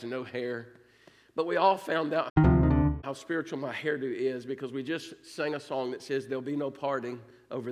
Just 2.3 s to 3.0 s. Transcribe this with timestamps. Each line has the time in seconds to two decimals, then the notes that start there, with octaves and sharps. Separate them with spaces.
2.37 D#3
2.44 D2 C3 F3
2.63 D#3
2.70 D3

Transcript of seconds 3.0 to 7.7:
how spiritual my hairdo is because we just sang a song that says, There'll be no parting over